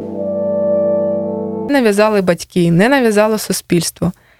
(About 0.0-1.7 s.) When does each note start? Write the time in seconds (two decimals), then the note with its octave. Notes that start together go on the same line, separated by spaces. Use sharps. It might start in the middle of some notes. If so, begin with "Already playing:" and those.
Already playing: G2 E3 A3
0.16 D5
1.23 A4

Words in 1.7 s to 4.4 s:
нав'язали батьки, не нав'язало суспільство.